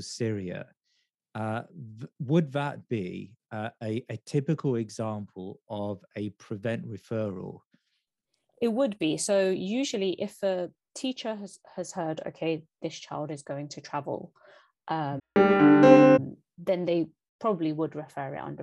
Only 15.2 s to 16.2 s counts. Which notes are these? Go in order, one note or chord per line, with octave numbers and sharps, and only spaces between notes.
G3
D3
C4